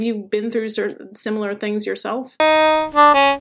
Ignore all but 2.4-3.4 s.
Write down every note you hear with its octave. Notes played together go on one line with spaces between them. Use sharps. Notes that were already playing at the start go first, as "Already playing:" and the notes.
Already playing: D#4
D4
C#4